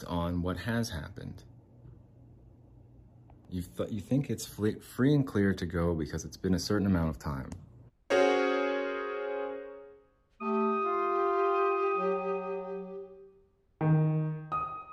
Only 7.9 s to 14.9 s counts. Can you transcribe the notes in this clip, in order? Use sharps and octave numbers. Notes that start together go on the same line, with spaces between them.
C#4 F#4 G#4 A#4 C5 C#5
A3 G4 D#6
F4
F#3
D#3
D#6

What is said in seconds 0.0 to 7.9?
on what has happened. You, th- you think it's free and clear to go because it's been a certain amount of time.